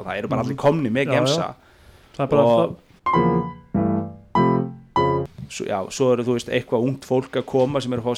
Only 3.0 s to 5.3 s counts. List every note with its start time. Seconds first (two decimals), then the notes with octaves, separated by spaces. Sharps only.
3.06 C6
3.13 E2 C#3 F3 A#3 B5
3.75 G2 E3 A3
4.35 C3 F3 A3 B5
4.96 F2 C#3 F3 B5